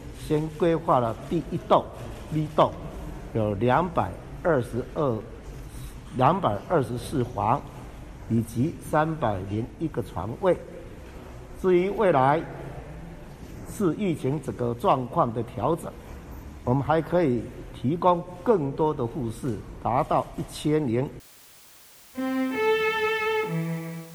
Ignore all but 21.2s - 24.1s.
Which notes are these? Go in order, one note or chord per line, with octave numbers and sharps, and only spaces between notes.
C4
A4
E3